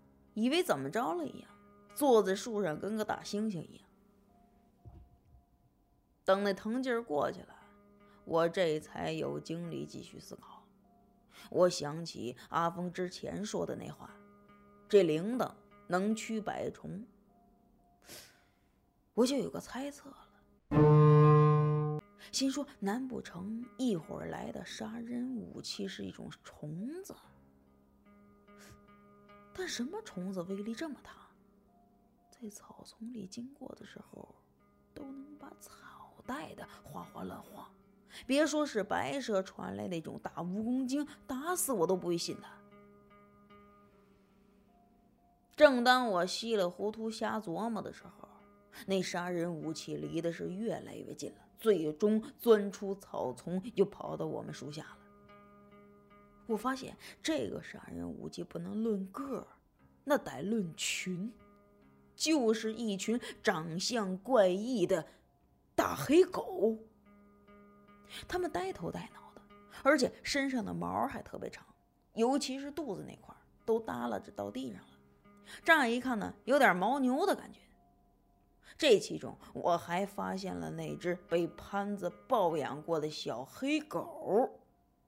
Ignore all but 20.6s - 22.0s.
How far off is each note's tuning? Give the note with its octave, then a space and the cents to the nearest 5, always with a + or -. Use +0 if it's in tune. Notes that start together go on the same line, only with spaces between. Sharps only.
D3 +40